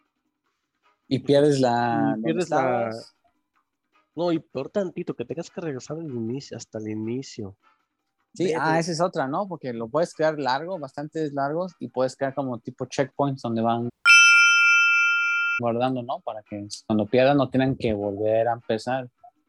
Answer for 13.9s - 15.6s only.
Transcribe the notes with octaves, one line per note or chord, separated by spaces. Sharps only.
F6 D7 E7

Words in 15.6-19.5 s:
guardando, ¿no? Para que cuando pierdan no tengan que volver a empezar.